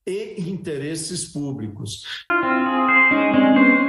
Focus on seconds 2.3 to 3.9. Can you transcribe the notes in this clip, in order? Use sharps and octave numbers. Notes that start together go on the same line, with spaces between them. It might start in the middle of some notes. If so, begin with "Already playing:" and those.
Already playing: D4 E4 F4
C4
G#4
C5
G#3 C#4 D#4
G#3 C4 D4
B3 C#4 C5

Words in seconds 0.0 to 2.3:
e interesses públicos.